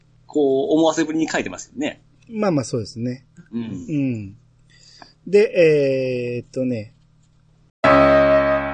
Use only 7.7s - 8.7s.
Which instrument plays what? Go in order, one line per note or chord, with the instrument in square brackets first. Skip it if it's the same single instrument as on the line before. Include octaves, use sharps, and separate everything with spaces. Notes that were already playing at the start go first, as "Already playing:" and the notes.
[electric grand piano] C#2 C#4 E5 [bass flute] D#5